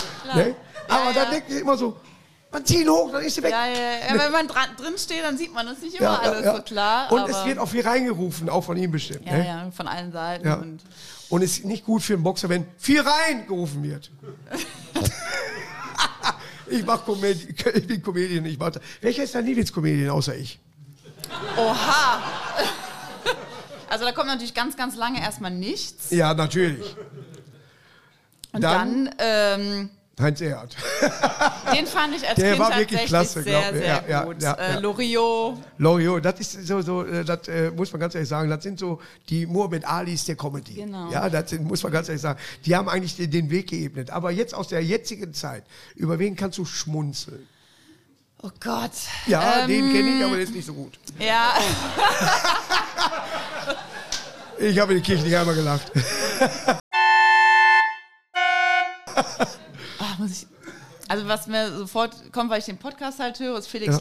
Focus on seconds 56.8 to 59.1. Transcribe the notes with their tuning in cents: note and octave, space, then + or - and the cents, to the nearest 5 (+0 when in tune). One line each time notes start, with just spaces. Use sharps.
F#4 +0 A5 +0 C6 +0
F4 +30 F#5 +0